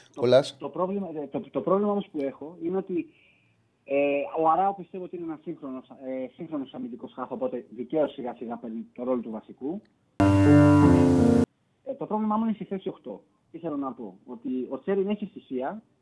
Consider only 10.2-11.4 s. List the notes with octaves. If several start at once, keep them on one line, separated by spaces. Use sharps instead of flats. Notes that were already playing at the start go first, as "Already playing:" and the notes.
Already playing: G2
D3
F2
A#3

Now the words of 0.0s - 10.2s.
κολλάς. Το πρόβλημα, ε, το, το πρόβλημα όμως που έχω είναι ότι ε, ο Αράο πιστεύω ότι είναι ένας σύγχρονος ε, σύγχρονος αμυντικός χάφ, οπότε δικαίως σιγά σιγά παίρνει το ρόλο του βασικού.